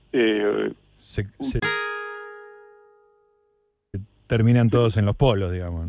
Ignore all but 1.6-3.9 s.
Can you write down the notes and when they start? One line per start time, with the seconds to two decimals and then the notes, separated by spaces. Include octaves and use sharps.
1.62 G#4 A#4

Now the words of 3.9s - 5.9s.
terminan todos en los polos, digamos.